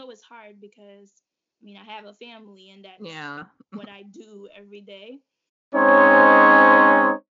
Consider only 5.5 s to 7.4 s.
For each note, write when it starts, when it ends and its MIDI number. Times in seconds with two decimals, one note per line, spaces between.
5.75 7.14 56
5.75 7.14 60
5.75 7.14 61
5.75 7.14 63
5.75 7.14 72
5.75 7.14 73